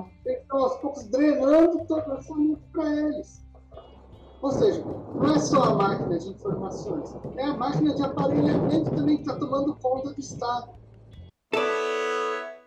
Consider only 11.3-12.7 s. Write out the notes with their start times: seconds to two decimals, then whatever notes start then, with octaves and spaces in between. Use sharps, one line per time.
11.53 B3 E4 A4 C#5 D5